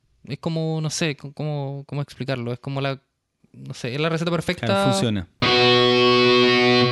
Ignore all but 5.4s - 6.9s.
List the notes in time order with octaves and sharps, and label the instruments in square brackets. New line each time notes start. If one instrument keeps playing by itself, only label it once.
[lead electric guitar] B2 F#4